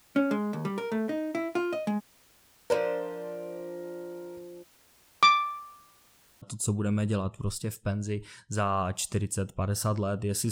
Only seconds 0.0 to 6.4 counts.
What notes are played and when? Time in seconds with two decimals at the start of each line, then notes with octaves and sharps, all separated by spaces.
0.16 C#4
0.31 G#3
0.53 D#2
0.65 G3
0.78 A#4
0.92 A3
1.09 D#4
1.35 E4
1.55 F4
1.73 D#5
1.87 G#3
2.70 F3 D4 A#4 C5
5.23 D6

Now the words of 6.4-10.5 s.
to, co budeme dělat prostě v penzi za 40-50 let, jestli